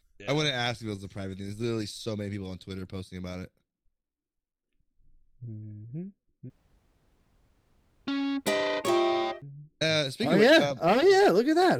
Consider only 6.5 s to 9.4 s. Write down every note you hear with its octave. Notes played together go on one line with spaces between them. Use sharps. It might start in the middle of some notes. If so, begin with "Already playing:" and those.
C#4
D4 G4 B4 C5 D#5
F4 G4 C#5 D#5 E5 G5 C#6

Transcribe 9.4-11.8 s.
Uh, speaking oh of yeah, which, oh yeah, look at that!